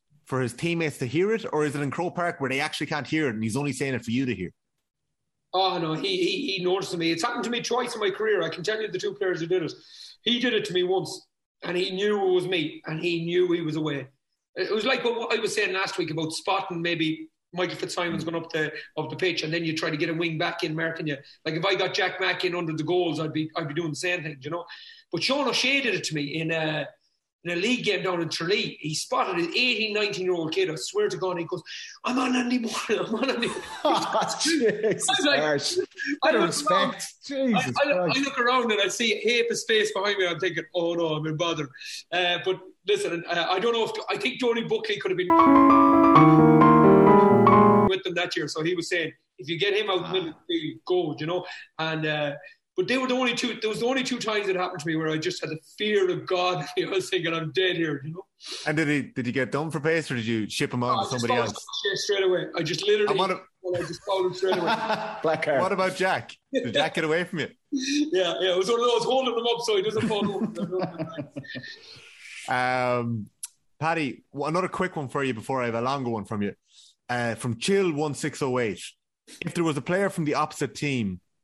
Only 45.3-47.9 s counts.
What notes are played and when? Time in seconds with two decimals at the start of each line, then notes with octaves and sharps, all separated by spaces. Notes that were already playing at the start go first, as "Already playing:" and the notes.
Already playing: E4 B5
45.39 C#6
45.46 C#4
45.55 C6
45.69 E4 D6
45.93 E4
46.04 D6
46.15 D#3 C#6
46.38 A#3
46.61 A#3 C6
46.84 G3
47.07 G#3 B5
47.30 A#2
47.47 C#6
47.52 G#3 C6